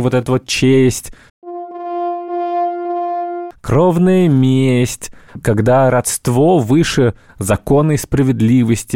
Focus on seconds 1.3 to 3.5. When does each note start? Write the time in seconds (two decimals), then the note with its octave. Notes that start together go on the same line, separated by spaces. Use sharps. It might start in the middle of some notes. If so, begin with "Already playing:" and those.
1.44 F4
1.71 F4
2.28 F4
2.85 F4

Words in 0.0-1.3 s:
вот эта вот честь,